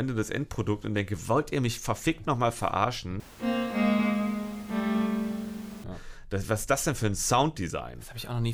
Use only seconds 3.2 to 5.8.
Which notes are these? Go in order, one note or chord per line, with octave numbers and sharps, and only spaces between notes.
A#3 C4
G#3 A#3
G3 A3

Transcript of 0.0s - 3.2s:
Ende das Endprodukt und denke, wollt ihr mich verfickt nochmal verarschen?